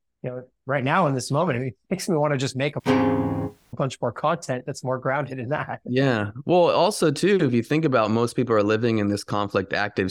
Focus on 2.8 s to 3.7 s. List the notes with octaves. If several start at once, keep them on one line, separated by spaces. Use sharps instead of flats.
E2 G#2 C#3 C4 G4 G#4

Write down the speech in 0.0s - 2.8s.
you know, right now in this moment, it makes me want to just make a